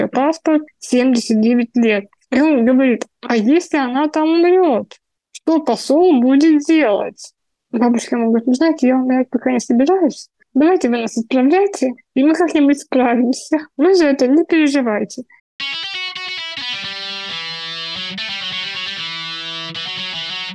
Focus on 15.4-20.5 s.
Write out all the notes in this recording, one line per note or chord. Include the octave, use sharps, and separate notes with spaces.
C#4
E4
G4
F#4
F#4
F#4
E4
C#4
B3
G3
G3
E3
F#3
A3
G3
F#3
F#3
G3
F#3
G3
E3
E3
F#3
F#3
E3
F#3